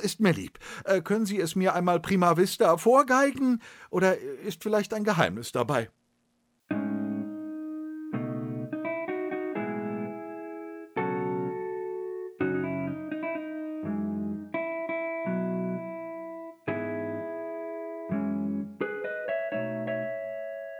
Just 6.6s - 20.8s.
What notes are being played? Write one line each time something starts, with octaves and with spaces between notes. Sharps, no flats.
A2 G#3 C#4 D#4
C#2 B2 A3 D#4
D#4
E4
D#4 F#4
D#4 F#4
B1 A2 E3 G#3 B3 E4 G#4
C#2 B2 F#3 C#4 F#4 A4
F#2 C#3 F#3 C#4 D#4 F#4
D#4
E4
D#4
D#4
E4
D#4
F#2 E3 G#3
E4
E4
B1 B2 F#3
G#2 E3 B3 D#4 E4 G#4
F#2 E3 G#3 C#4
G#4 B4
B4 D#5
C#5 E5
B2 A3 D#4 C#5 E5
C#5 E5